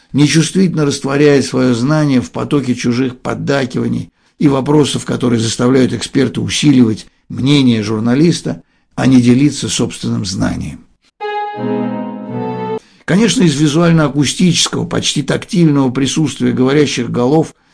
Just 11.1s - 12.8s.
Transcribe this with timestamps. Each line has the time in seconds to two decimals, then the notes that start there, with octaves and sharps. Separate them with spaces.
11.21 G#4
11.57 B2 G#3 C4 D#4
12.29 B2 F#3 B3 A4